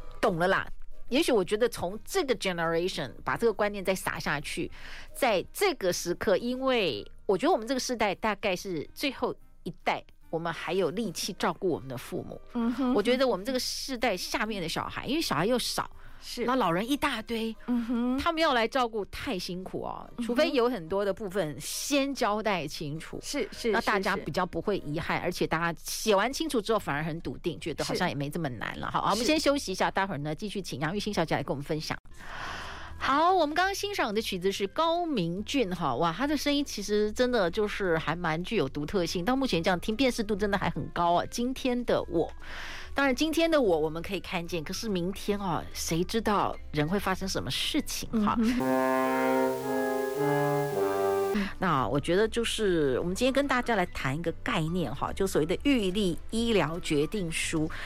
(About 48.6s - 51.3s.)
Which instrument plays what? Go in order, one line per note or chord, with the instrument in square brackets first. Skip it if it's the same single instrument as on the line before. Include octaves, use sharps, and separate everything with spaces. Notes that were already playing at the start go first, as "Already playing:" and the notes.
Already playing: [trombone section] C3
[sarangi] A#4
[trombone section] C3 [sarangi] G#4
[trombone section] D3 [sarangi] G#4
[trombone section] G2 [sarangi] G4